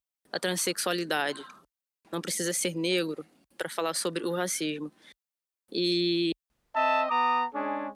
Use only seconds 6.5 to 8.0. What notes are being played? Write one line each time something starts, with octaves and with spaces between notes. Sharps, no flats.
C4 D#5 E5 A5
B3 A#5 D6 D#6
G#3 C#4 D4 G#4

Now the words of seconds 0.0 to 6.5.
a transexualidade. Não precisa ser negro para falar sobre o racismo. E